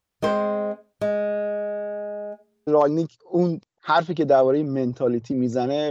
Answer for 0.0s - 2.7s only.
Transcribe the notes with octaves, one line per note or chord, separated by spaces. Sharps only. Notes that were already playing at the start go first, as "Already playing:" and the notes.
G#3 C4 C5
G#3